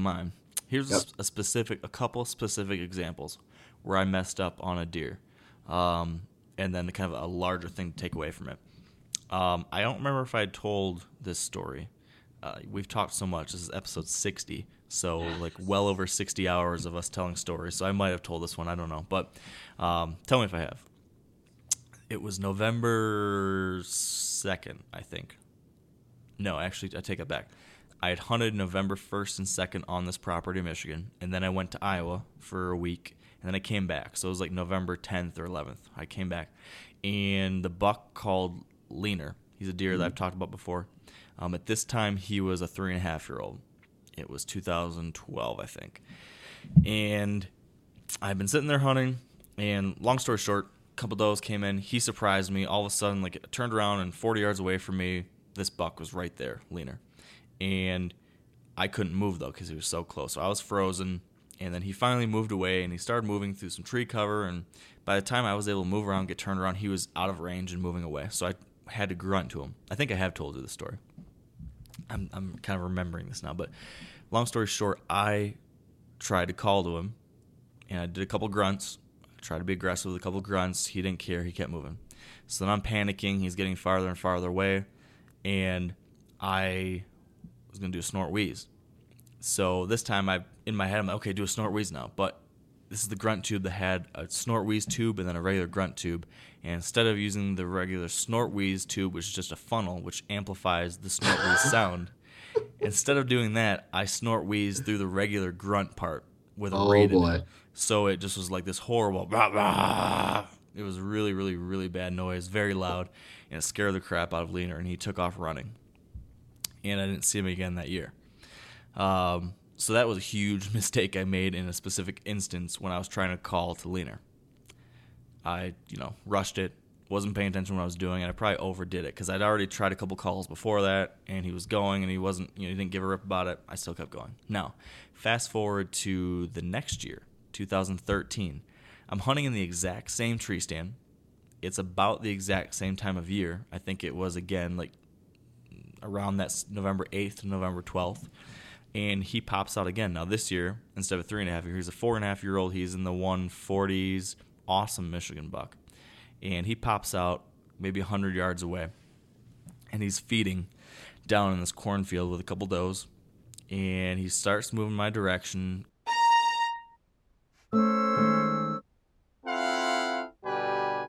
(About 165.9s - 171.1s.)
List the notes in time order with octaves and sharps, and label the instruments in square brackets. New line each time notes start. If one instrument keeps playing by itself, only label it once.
[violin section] A#5
[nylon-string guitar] A3 [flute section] C#4 C5 E6
[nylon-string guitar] D#3 G#3 A3
[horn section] C4 E4 F4 A4 F5 F#5
B2 D3 G3 G4 B4 G#5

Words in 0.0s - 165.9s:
mine? Here's yep. a, specific, a couple specific examples where I messed up on a deer, um, and then kind of a larger thing to take away from it. Um, I don't remember if I told this story. Uh, we've talked so much. This is episode 60, so like well over 60 hours of us telling stories. So I might have told this one. I don't know, but um, tell me if I have. It was November 2nd, I think. No, actually, I take it back. I had hunted November 1st and 2nd on this property in Michigan, and then I went to Iowa for a week, and then I came back. So it was like November 10th or 11th. I came back, and the buck called Leaner. He's a deer mm-hmm. that I've talked about before. Um, at this time, he was a three and a half year old. It was 2012, I think. And I've been sitting there hunting, and long story short, a couple does came in. He surprised me. All of a sudden, like, it turned around and 40 yards away from me, this buck was right there, leaner. And I couldn't move though because he was so close. So I was frozen. And then he finally moved away and he started moving through some tree cover. And by the time I was able to move around, get turned around, he was out of range and moving away. So I had to grunt to him. I think I have told you the story. I'm, I'm kind of remembering this now. But long story short, I tried to call to him and I did a couple grunts. I tried to be aggressive with a couple grunts. He didn't care. He kept moving. So then I'm panicking. He's getting farther and farther away and I was gonna do a snort wheeze. So this time I in my head I'm like, okay, do a snort wheeze now. But this is the grunt tube that had a snort wheeze tube and then a regular grunt tube. And instead of using the regular snort wheeze tube, which is just a funnel which amplifies the snort wheeze sound, instead of doing that, I snort wheeze through the regular grunt part with a oh. Boy. So it just was like this horrible. Rah, rah. It was really, really, really bad noise, very loud and it scared the crap out of Leaner, and he took off running. and I didn't see him again that year. Um, so that was a huge mistake I made in a specific instance when I was trying to call to Leaner. I, you know, rushed it, wasn't paying attention to what I was doing, and I probably overdid it because I'd already tried a couple calls before that, and he was going, and he wasn't, you know, he didn't give a rip about it. I still kept going. Now, fast forward to the next year, 2013. I'm hunting in the exact same tree stand. It's about the exact same time of year. I think it was again like around that November 8th to November 12th. And he pops out again. Now, this year, instead of three and a half he's a four and a half year old. He's in the 140s. Awesome Michigan buck and he pops out maybe 100 yards away and he's feeding down in this cornfield with a couple does and he starts moving my direction